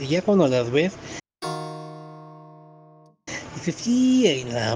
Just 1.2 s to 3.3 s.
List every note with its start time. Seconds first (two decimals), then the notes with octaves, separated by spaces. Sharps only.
1.42 D#3 F4 F#4